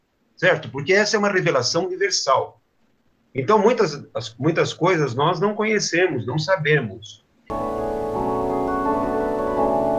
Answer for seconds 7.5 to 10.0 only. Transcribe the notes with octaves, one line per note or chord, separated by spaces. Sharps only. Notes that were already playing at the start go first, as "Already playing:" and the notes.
Already playing: A2 E3 B3 D4 C#5
B4
G#4
B2 F#3 A3 C#4
G#4
F#4
B2 A3 D4 A4
B4
F#4
A4
B4
C#5
B5
C#3 E3 A3 D4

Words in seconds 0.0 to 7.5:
certo? Porque essa é uma revelação universal. Então, muitas, muitas coisas nós não conhecemos, não sabemos.